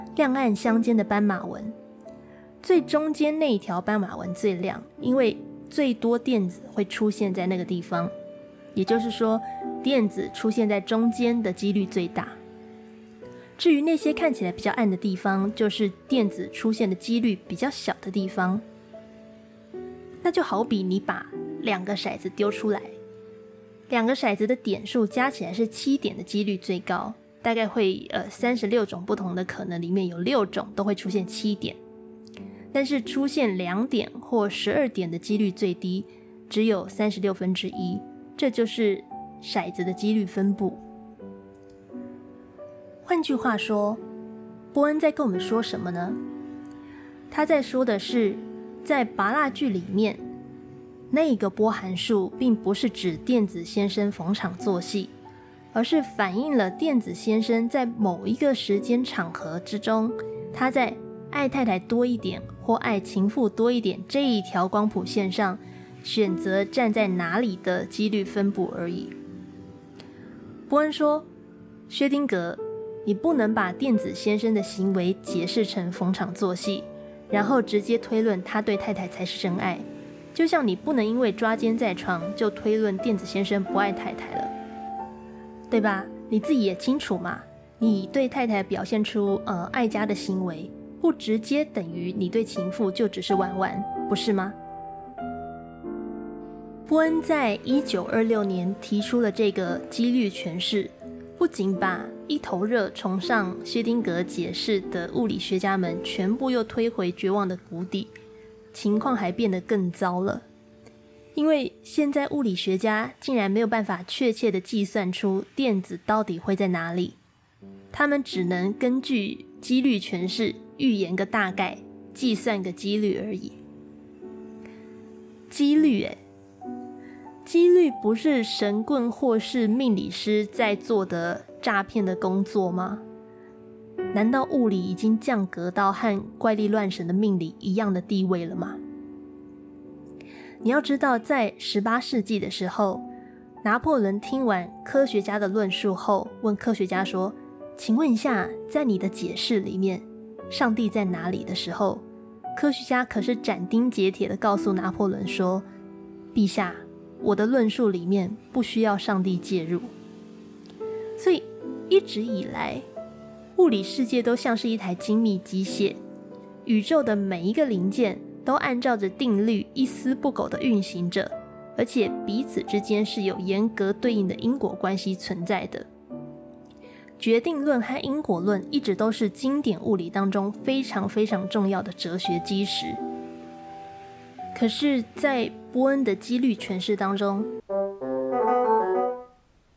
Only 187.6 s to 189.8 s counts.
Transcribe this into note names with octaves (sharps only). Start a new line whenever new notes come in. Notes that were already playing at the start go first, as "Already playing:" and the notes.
G3
C3
C3
B3
A3
B3
A3
F#3
B3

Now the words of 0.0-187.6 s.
亮暗相间的斑马纹，最中间那一条斑马纹最亮，因为最多电子会出现在那个地方，也就是说，电子出现在中间的几率最大。至于那些看起来比较暗的地方，就是电子出现的几率比较小的地方。那就好比你把两个骰子丢出来，两个骰子的点数加起来是七点的几率最高。大概会呃三十六种不同的可能，里面有六种都会出现七点，但是出现两点或十二点的几率最低，只有三十六分之一。这就是骰子的几率分布。换句话说，波恩在跟我们说什么呢？他在说的是，在拔蜡剧里面，那个波函数并不是指电子先生逢场作戏。而是反映了电子先生在某一个时间场合之中，他在爱太太多一点或爱情妇多一点这一条光谱线上选择站在哪里的几率分布而已。波恩说：“薛丁格，你不能把电子先生的行为解释成逢场作戏，然后直接推论他对太太才是真爱，就像你不能因为抓奸在床就推论电子先生不爱太太了。”对吧？你自己也清楚嘛。你对太太表现出呃爱家的行为，不直接等于你对情妇就只是玩玩，不是吗？波恩在一九二六年提出了这个几率诠释，不仅把一头热崇尚薛定谔解释的物理学家们全部又推回绝望的谷底，情况还变得更糟了。因为现在物理学家竟然没有办法确切的计算出电子到底会在哪里，他们只能根据几率诠释预言个大概，计算个几率而已。几率，诶，几率不是神棍或是命理师在做的诈骗的工作吗？难道物理已经降格到和怪力乱神的命理一样的地位了吗？你要知道，在十八世纪的时候，拿破仑听完科学家的论述后，问科学家说：“请问一下，在你的解释里面，上帝在哪里？”的时候，科学家可是斩钉截铁的告诉拿破仑说：“陛下，我的论述里面不需要上帝介入。”所以一直以来，物理世界都像是一台精密机械，宇宙的每一个零件。都按照着定律一丝不苟地运行着，而且彼此之间是有严格对应的因果关系存在的。决定论和因果论一直都是经典物理当中非常非常重要的哲学基石。可是，在波恩的几率诠释当中，